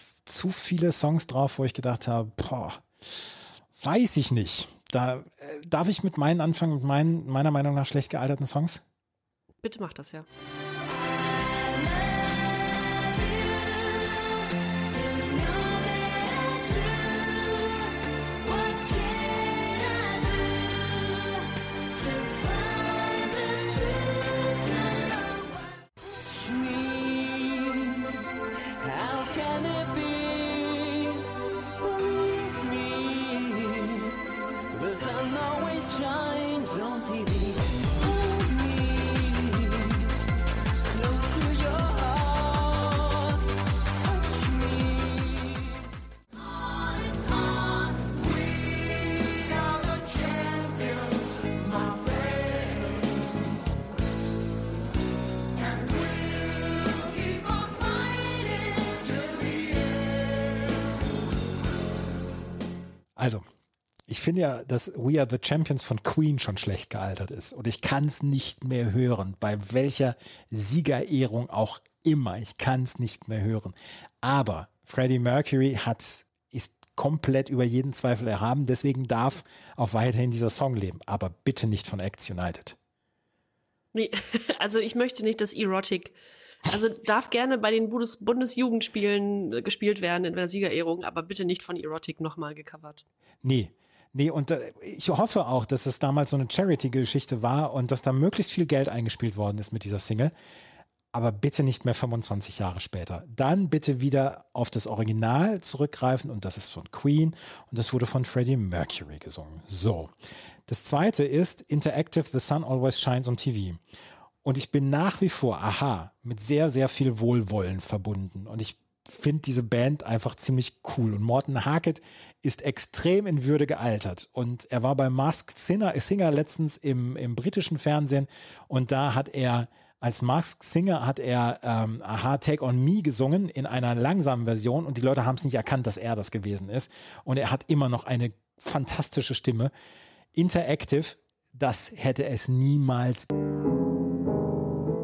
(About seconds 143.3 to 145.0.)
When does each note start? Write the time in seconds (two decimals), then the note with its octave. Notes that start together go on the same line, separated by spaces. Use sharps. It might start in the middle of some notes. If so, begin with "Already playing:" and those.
Already playing: D2 D3 G3 A#3
143.64 F2 C#3 E3 G#3 C4
144.25 F1 D#2 D#3 G#3 B3
144.86 E3 A3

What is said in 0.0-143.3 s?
zu viele Songs drauf, wo ich gedacht habe, boah, weiß ich nicht. Da äh, darf ich mit meinen anfangen, mit meinen, meiner Meinung nach schlecht gealterten Songs? Bitte mach das ja. Also, ich finde ja, dass We Are the Champions von Queen schon schlecht gealtert ist. Und ich kann es nicht mehr hören, bei welcher Siegerehrung auch immer. Ich kann es nicht mehr hören. Aber Freddie Mercury hat, ist komplett über jeden Zweifel erhaben. Deswegen darf auch weiterhin dieser Song leben. Aber bitte nicht von Acts United. Nee, also ich möchte nicht, dass Erotic, also darf gerne bei den Bundes Bundesjugendspielen äh, gespielt werden in der Siegerehrung, aber bitte nicht von Erotic nochmal gecovert. Nee. Nee, und äh, ich hoffe auch, dass es damals so eine Charity-Geschichte war und dass da möglichst viel Geld eingespielt worden ist mit dieser Single. Aber bitte nicht mehr 25 Jahre später. Dann bitte wieder auf das Original zurückgreifen und das ist von Queen und das wurde von Freddie Mercury gesungen. So. Das zweite ist Interactive The Sun Always Shines on TV. Und ich bin nach wie vor, aha, mit sehr, sehr viel Wohlwollen verbunden. Und ich finde diese Band einfach ziemlich cool. Und Morten Harkett ist extrem in Würde gealtert. Und er war bei Masked Singer, Singer letztens im, im britischen Fernsehen. Und da hat er als Masked Singer hat er ähm, Aha Take on Me gesungen in einer langsamen Version und die Leute haben es nicht erkannt, dass er das gewesen ist. Und er hat immer noch eine fantastische Stimme. Interactive, das hätte es niemals